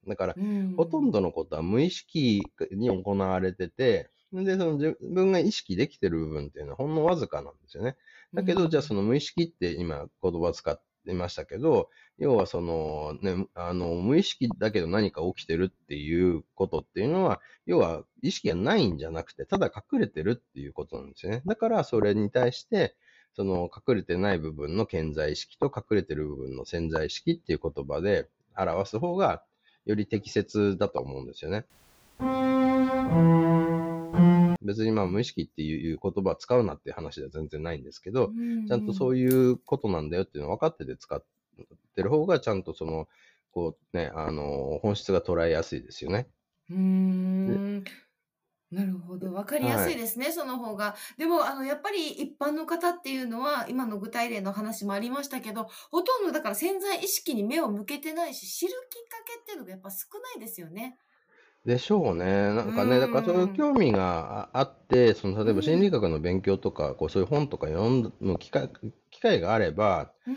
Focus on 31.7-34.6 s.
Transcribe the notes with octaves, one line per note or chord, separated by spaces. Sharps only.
C4
E3
F3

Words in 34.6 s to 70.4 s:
別にまあ無意識っていう言葉を使うなっていう話では全然ないんですけど、ちゃんとそういうことなんだよっていうのを分かってて使ってる方が、ちゃんとその、こうね、あの、本質が捉えやすいですよね。うーん。なるほど。わかりやすいですね、その方が。でも、あの、やっぱり一般の方っていうのは、今の具体例の話もありましたけど、ほとんどだから潜在意識に目を向けてないし、知るきっかけっていうのがやっぱ少ないですよね。でしょうね。なんかね、うん。だからそういう興味がああって、その、例えば心理学の勉強とか、こう、そういう本とか読む機会、機会があれば、